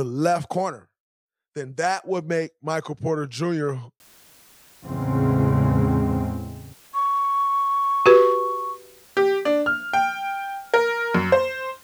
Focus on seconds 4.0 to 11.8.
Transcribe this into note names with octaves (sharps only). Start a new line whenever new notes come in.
E2 A2 C#3 G#3 C4
C#6
F#4 G4 B4
G4
D4
F6
G5
A#4
F#2
C5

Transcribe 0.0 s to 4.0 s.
left corner, then that would make Michael Porter Jr.